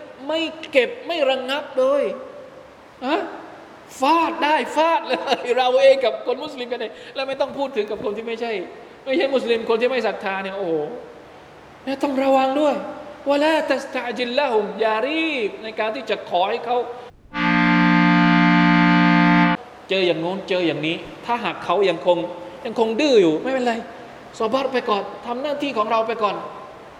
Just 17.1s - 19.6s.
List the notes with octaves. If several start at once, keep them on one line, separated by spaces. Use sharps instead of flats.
F3 A#3 D4